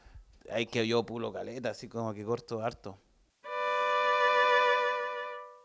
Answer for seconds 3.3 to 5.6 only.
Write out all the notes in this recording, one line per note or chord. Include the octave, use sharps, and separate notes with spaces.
B4 D5